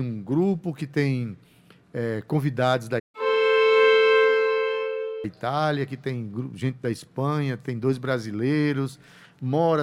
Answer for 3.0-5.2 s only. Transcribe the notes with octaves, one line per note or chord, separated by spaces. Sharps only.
A4 C5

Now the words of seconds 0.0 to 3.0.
um grupo que tem é, convidados da